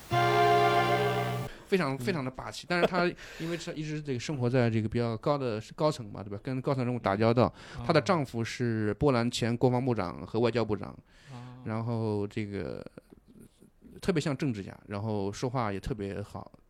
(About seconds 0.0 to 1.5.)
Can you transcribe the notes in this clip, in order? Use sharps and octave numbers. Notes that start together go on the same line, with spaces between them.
B1 F4 G#4 D5 F5 G5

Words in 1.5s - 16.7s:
非常非常的霸气。但是她因为是一直这个生活在这个比较高的高层嘛，对吧？跟高层人物打交道，她的丈夫是波兰前国防部长和外交部长，哦然后这个特别像政治家，然后说话也特别好，